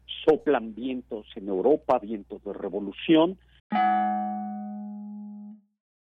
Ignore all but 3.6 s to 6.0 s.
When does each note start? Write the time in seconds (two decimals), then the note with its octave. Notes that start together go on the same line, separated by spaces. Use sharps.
3.72 G#3 F#5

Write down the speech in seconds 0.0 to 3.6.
soplan vientos en Europa, vientos de revolución,